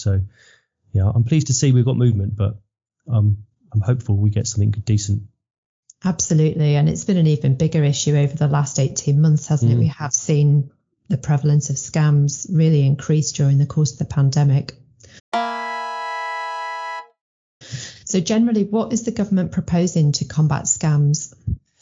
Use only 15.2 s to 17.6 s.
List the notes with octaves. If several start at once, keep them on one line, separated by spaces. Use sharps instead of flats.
A#3 E5 G#5 B5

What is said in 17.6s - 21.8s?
So, generally, what is the government proposing to combat scams?